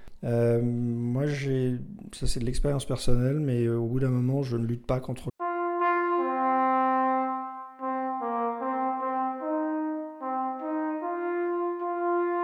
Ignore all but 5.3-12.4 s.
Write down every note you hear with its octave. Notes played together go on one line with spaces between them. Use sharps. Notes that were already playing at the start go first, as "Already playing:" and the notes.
F4
F4
C4
C4
A#3
C4
C4
D#4
C4
D#4
F4
F4